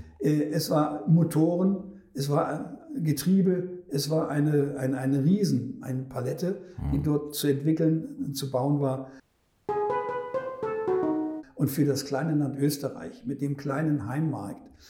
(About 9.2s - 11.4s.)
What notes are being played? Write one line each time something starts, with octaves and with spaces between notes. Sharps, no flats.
G#4
B4
B4
C5
A4
F#4
D#4